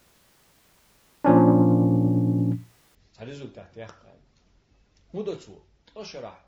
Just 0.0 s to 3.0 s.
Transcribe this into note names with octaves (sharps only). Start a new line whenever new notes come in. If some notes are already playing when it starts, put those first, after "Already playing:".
A#2 F3 C#4 D4